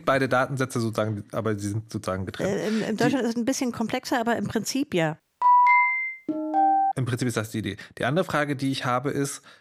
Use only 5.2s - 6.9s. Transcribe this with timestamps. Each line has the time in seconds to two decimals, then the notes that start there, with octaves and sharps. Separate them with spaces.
5.42 B5
5.67 C7
6.29 D#4
6.54 G5